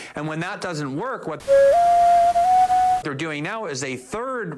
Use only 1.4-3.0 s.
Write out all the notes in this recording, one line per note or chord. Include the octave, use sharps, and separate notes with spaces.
C#5
F5
F5
F#5
F#5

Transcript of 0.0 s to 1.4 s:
And when that doesn't work, what